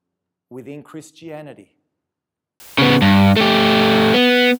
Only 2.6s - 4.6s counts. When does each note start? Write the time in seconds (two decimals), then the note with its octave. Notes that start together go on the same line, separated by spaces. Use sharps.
2.78 C#3 B3
3.02 G2
3.36 A3 G4
4.14 B3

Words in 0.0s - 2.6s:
within Christianity,